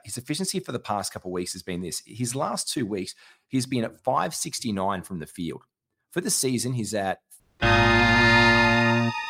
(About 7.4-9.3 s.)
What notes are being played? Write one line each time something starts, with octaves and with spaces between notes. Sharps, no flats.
G#1 A#2 F4 A5 A#5 D#6